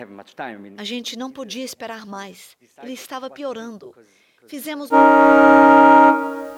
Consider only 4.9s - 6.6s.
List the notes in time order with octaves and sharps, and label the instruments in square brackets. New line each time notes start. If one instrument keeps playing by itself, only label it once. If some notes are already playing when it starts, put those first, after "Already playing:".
[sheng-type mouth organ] C#4 D#4 A#4